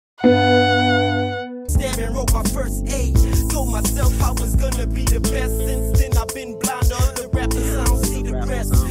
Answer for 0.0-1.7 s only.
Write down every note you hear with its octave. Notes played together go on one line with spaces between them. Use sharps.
G2 B3 F#5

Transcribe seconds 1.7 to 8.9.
stab and wrote my first eight. Told myself I was gonna be the best. Since then I've been blind to other rappers. I don't see the rest.